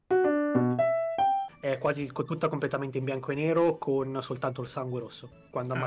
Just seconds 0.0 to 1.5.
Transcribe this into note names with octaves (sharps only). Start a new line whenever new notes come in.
F#4
D4
B2
E5
G5